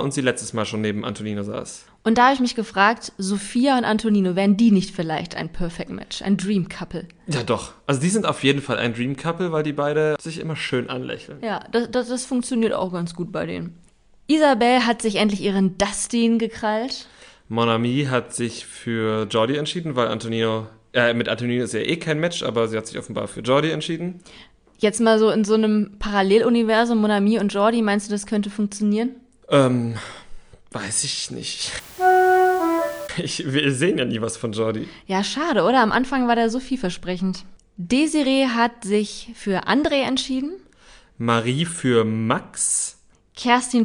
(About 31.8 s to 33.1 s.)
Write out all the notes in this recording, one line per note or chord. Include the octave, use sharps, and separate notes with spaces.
F#4
E4
D5